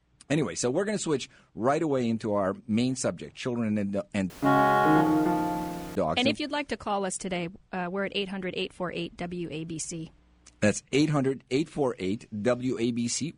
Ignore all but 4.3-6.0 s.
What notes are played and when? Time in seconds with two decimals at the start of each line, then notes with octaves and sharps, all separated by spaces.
4.42 C#3 G#3 C#4 F#4
4.85 D#3
4.95 F3
5.06 D#3
5.26 F3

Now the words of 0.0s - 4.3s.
Anyway, so we're going to switch right away into our main subject: children and, and